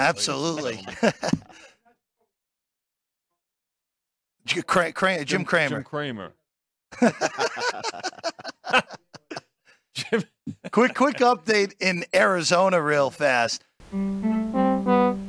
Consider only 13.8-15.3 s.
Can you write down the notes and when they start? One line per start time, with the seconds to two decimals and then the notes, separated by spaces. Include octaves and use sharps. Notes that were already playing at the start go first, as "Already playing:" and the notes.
13.92 G3
14.23 A3
14.54 G3 C4
14.86 G3 B3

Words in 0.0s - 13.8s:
Absolutely. ladies and Cra- Cra- Jim Cramer. Jim Cramer. Jim, quick, quick update in Arizona, real fast.